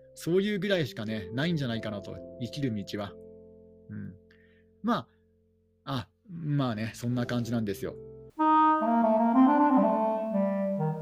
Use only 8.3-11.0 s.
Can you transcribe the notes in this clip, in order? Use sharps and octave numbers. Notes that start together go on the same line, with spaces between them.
D#4
A3
A#3
A3
A#3
C4
D4
D4
C4
G3
A3
G3
D#3